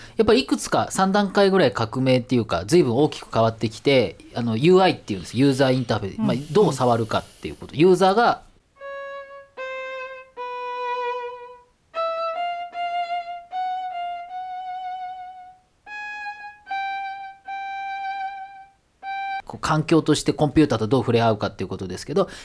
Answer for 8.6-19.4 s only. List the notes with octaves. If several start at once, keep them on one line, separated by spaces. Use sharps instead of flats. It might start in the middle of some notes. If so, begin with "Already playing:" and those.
C#5
C5
B4
E5
F5
F5
F#5
F5
F#5
G#5
G5
G5
G5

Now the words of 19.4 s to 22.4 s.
環境としてコンピューターとどう触れ合うかっていうことですけどやっ